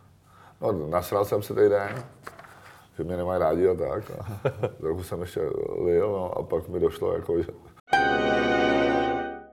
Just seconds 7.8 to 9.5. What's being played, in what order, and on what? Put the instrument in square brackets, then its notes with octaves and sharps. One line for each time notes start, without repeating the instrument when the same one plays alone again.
[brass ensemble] C#2 G4 [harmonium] B2 C4 [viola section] B3 D#5 F#5 [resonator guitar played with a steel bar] G5